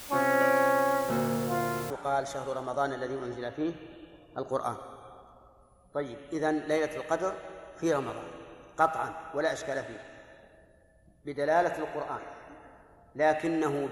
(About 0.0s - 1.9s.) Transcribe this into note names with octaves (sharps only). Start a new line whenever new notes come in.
C3 C#4 F4 C#6
D5
D2 A#2 F#4
F4